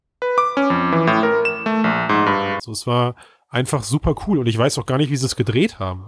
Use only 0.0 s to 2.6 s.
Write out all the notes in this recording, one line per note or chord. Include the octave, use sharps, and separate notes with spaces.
B4
D6
C#4
F2
E3
A2
A#4
E7
A3
A#1
G#2
G2